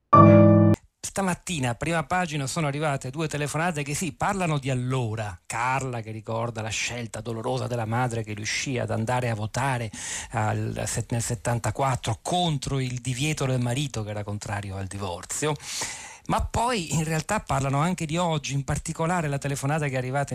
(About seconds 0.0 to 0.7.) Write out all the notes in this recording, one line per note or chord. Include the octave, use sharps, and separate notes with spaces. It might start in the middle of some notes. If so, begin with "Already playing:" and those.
G#2 E3 D5 D6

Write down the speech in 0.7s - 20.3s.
Stamattina, prima pagina, sono arrivate due telefonate che sì, parlano di allora. Carla che ricorda la scelta dolorosa della madre che riuscì ad andare a votare al, nel 74 contro il divieto del marito che era contrario al divorzio ma poi in realtà parlano anche di oggi, in particolare la telefonata che è arrivata